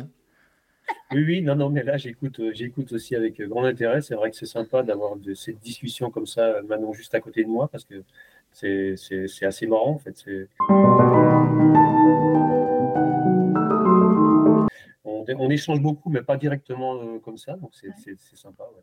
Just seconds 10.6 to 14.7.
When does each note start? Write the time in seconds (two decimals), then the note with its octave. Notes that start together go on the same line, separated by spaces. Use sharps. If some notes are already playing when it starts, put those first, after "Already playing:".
Already playing: C6
10.69 G3
10.84 B2
10.99 B2
11.14 D#3 B5
11.29 D#3
11.44 D#3
11.59 D#3
11.74 D#3 A5
11.89 D#3
12.05 B3
12.20 D#3
12.34 B3 G5
12.50 B3
12.65 B3
12.79 C3
12.95 D#3 F#5
13.10 D#3
13.25 F#3
13.41 D#3
13.55 A3 E6
13.71 A3 D#6
13.85 F#3 C6
14.01 A3
14.16 D#3
14.31 D#3
14.46 A3